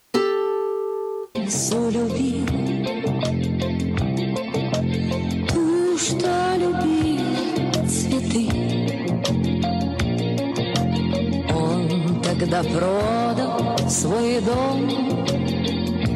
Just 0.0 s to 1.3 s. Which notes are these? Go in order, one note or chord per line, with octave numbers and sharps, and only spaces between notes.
G4 A4 A5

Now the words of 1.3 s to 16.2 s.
актрису любил, ту, что любил цветы. Он тогда продал свой дом,